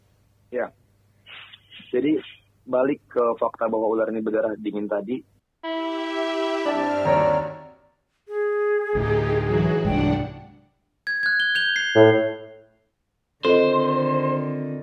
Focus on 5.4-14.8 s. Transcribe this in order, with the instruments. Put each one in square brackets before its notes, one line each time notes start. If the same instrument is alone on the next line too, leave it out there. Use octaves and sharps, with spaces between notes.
[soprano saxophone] E4 [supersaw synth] G4 E5
[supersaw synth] G2 C4 F6 [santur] D4 A5
[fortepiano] D#2 C#5 D5 [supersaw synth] F#4 [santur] A#5
[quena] G#4
[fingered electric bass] D2 A2 [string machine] D#4 G4
[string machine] E3 F#3 F#4
[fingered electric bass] C2 G#2 [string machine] D4 F#5 [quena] G5
[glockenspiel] G#6
F#6 G#6
G7
G6 F7 G7
C7
[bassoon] A2
[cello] D3 D#3 [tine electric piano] C4 F4 [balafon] A4 D#5 [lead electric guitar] C5